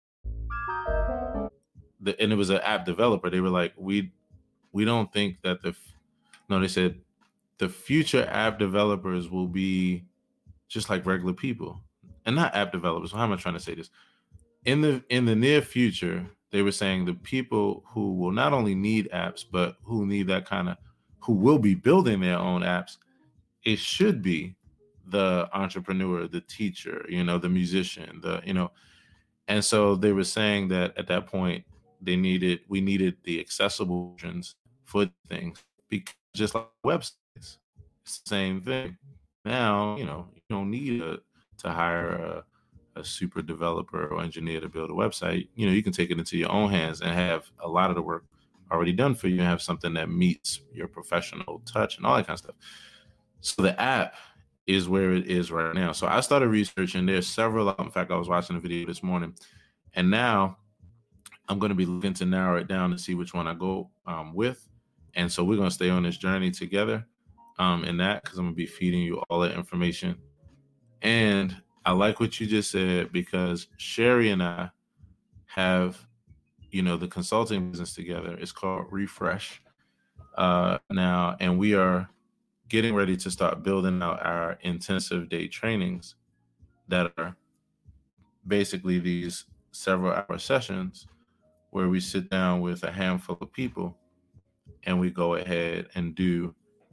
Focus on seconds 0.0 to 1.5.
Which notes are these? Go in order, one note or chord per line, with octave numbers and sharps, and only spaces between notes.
A1
D6 F6 G#6 E7
F#4 A#5 D#6 G6
G1 C#2 A#4 D#5 E5
B3 C4 C5 E5 F#5
A1 G#3 C#4 A4 D5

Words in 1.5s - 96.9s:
the, and it was an app developer. They were like, we we don't think that the no, they said the future app developers will be just like regular people, and not app developers. How am I trying to say this? In the in the near future, they were saying the people who will not only need apps, but who need that kind of who will be building their own apps. It should be the entrepreneur, the teacher, you know, the musician, the you know, and so they were saying that at that point they needed we needed the accessible versions for things because just like websites, same thing. Now you know you don't need a, to hire a, a super developer or engineer to build a website. You know you can take it into your own hands and have a lot of the work already done for you and have something that meets your professional touch and all that kind of stuff. So the app is where it is right now. So I started researching. There's several. In fact, I was watching a video this morning, and now I'm going to be looking to narrow it down to see which one I go um, with. And so we're going to stay on this journey together um, in that because I'm going to be feeding you all that information. And I like what you just said because Sherry and I have, you know, the consulting business together. It's called Refresh uh, now, and we are getting ready to start building out our intensive day trainings that are basically these several hour sessions where we sit down with a handful of people and we go ahead and do